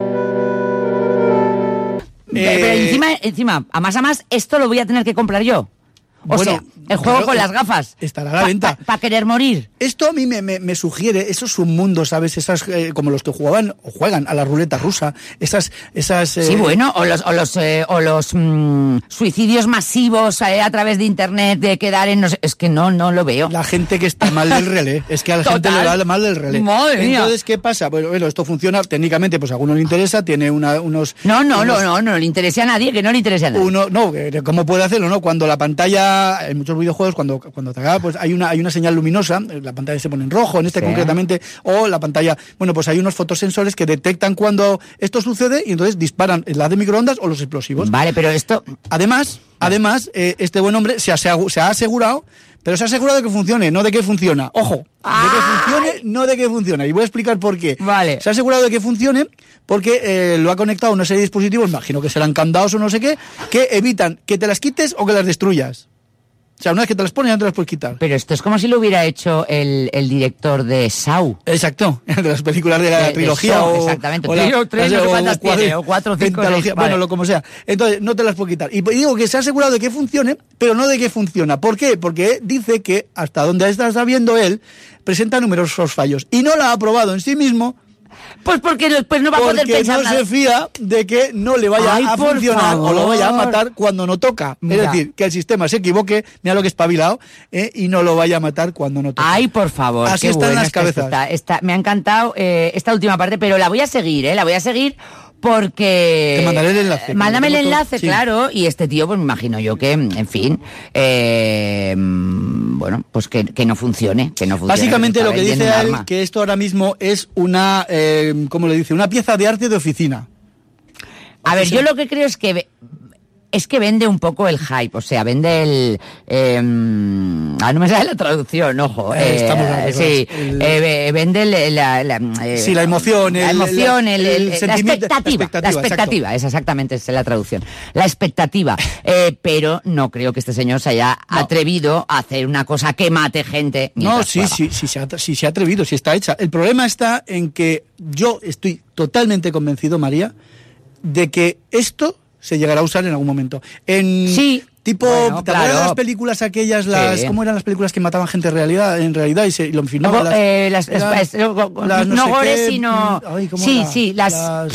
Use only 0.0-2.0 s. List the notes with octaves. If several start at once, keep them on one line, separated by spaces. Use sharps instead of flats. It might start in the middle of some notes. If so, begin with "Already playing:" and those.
Already playing: B2 G3
B4
B4
A#4
B4
A#4
B4
A#4
A4
A4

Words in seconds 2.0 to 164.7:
Pero encima, encima, a más a más, esto lo voy a tener que comprar yo. O Bueno, sea, el juego claro, con las gafas. estará a la venta. Para querer morir. Esto a mí me, me- me sugiere, eso es un mundo, ¿sabes? Esas, eh, como los que jugaban o juegan a la ruleta rusa, esas, esas... eh, Sí, bueno, o los, o los, eh, o los mm, suicidios masivos eh, a través de internet de quedar en... No sé, es que no, no lo veo. La gente que está mal del relé, es que a la gente le va mal del relé. Madre. Entonces, ¿qué pasa? Bueno, bueno, esto funciona técnicamente, pues a alguno le interesa, tiene una, unos... No, no, no, no, no le interesa a nadie, que no le interesa a nadie. Uno, no, ¿cómo puede hacerlo? no Cuando la pantalla, en muchos videojuegos, cuando, cuando te acaba, pues hay una, hay una señal luminosa, eh, la pantalla se pone en rojo, en este Sí. concretamente, o la pantalla, bueno, pues hay unos fotosensores que detectan cuando esto sucede y entonces disparan la de microondas o los explosivos. Vale, pero esto... Además, además, eh, este buen hombre se, ha asegurado, pero se ha asegurado de que funcione, no de que funciona. Ojo, de que ¡Ay! funcione, no de que funciona. Y voy a explicar por qué. Vale. Se ha asegurado de que funcione porque eh, lo ha conectado a una serie de dispositivos, imagino que serán candados o no sé qué, que evitan que te las quites o que las destruyas. O sea, una vez que te las pones ya no te las puedes quitar. Pero esto es como si lo hubiera hecho el, el director de Sau. Exacto, de las películas de la De- de trilogía Saw, o, exactamente. o la- Trillo, tres, las- no sé o cuatro- tiene, o cuatro o cinco, vale. bueno, lo como sea. Entonces, no te las puedo quitar. Y digo que se ha asegurado de que funcione, pero no de que funciona. ¿Por qué? Porque dice que hasta donde está sabiendo él, presenta numerosos fallos. Y no la ha probado en sí mismo Pues porque después no va a poder porque pensar no nada. se fía de que no le vaya Ay, a funcionar o lo vaya a matar cuando no toca. Mira. Es decir, que el sistema se equivoque, mira lo que es espabilado, ¿eh? y no lo vaya a matar cuando no toca. Ay, por favor. Así están bueno las cabezas. esto, está- está- me ha encantado eh, esta última parte, pero la voy a seguir, ¿eh? La voy a seguir porque... Te mandaré el enlace, Mándame el enlace, sí. claro, y este tío, pues me imagino yo que, en fin, eh, bueno, pues que, que no funcione, que no funcione. Básicamente lo que dice él, arma. que esto ahora mismo es una, eh, ¿cómo le dice? Una pieza de arte de oficina. A ver, yo lo que creo es que es que vende un poco el hype, o sea, vende el eh, ah, no me sale la traducción, ojo. Eh, estamos sí, el- eh, ve- vende el- la, la, eh, Sí, la emoción, la emoción, el- el- la expectativa, la expectativa, expectativa, es exactamente esa es la traducción, la expectativa, Eh, pero no creo que este señor se haya No. atrevido a hacer una cosa que mate gente. No, sí, juega. sí, sí, se ha, sí se ha atrevido, sí está hecha. El problema está en que yo estoy totalmente convencido, María, de que esto se llegará a usar en algún momento. En Sí. Tipo, Bueno, ¿te acuerdas claro. de las películas aquellas, las, Sí. ¿cómo eran las películas que mataban gente en realidad, en realidad y se y lo filmaban? Luego, eh, las- las- no, las no sé gore, qué, sino- ay, ¿cómo sí, era? sí, las-